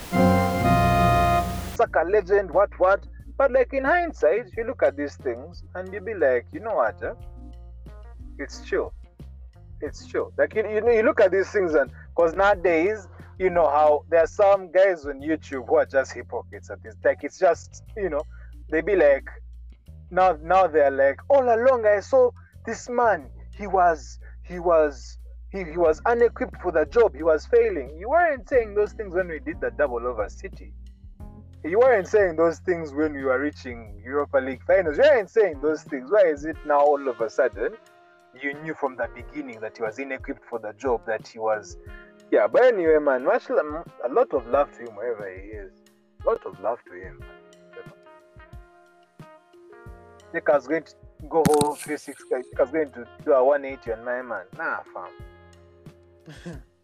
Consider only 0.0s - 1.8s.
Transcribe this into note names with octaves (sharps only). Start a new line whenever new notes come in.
F#2 C4 F5 C6
B1 F2 F4 D#5